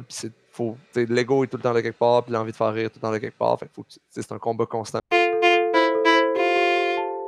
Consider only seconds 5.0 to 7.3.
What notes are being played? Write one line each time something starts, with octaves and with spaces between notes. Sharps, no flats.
F4 A4
A4
F4
A4
E4 C5
A4
E4
C5
F4 G4
G4
G4
A5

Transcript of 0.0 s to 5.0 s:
Puis c'est faut. L'ego est tout le temps de quelque part, puis l'envie de faire rire tout le temps de quelque part. Fait que faut c'est un combat constant.